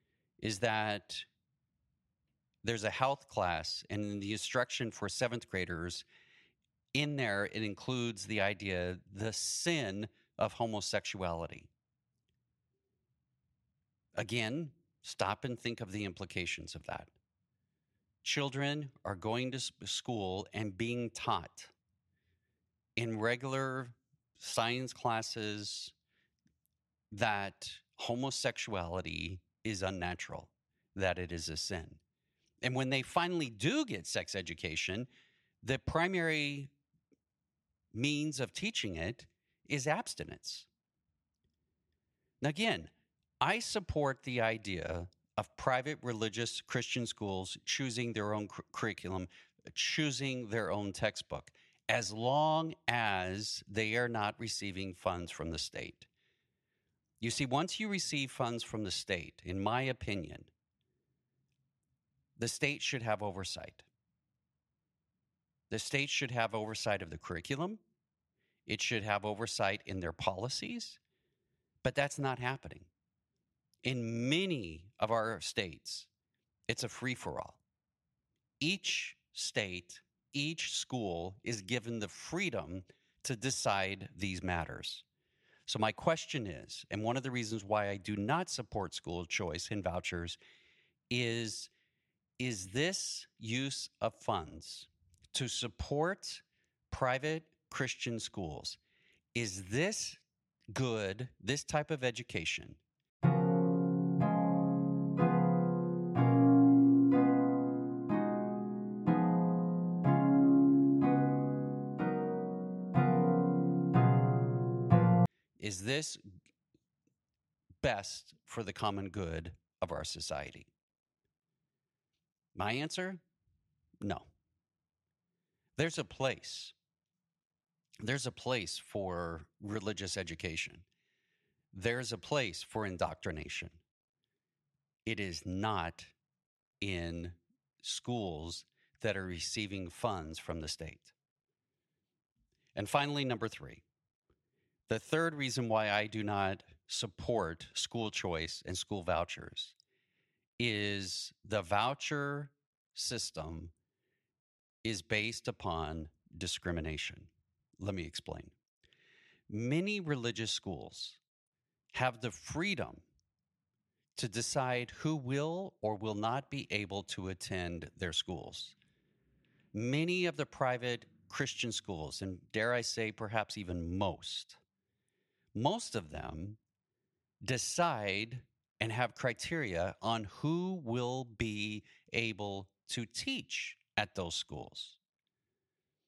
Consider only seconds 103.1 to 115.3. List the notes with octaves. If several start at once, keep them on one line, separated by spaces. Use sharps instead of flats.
C#3 F3 B3 F#4 A#4
C#3 F3 G#3
F3 B3 F4 G#4 B4
B2 A#3 C#4 F4 A#4
G#3 B3 F4 B4
G#3 D#4 F#4
F3 B3 D#4 G#4
C#3 G#3 C#4 F4
G#3 B3 F#4 B4
F#3 B3 D#4 A#4
C#3 F3 B3 F4 A#4
B2 F#3 B3 F4 G#4
A#2 F3 A#3 F4 B4